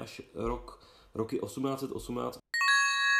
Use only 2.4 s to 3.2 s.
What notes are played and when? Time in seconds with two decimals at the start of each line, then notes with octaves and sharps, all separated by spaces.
2.54 A#6
2.61 C#6
2.68 G#6